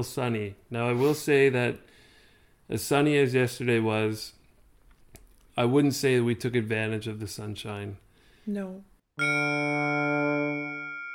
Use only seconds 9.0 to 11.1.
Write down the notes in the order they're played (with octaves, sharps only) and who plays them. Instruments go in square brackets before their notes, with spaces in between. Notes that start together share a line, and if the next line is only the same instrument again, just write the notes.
[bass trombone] D3 [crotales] F6 C#7 D7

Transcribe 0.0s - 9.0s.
sunny. Now I will say that as sunny as yesterday was, I wouldn't say that we took advantage of the sunshine. No.